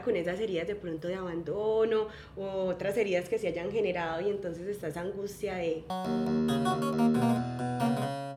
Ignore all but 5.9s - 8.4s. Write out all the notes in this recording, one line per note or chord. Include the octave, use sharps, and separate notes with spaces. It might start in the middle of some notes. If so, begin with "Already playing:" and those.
Already playing: F#3
D#2
D#2
C#3 G#4
F#4
D#2
C#4
D#2
A#3
B2 G#3
A#3
G#3
E2
B2
C#3 A#3
G#3
C#3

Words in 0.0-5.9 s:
con esas heridas de pronto de abandono o otras heridas que se hayan generado y entonces está esa angustia de,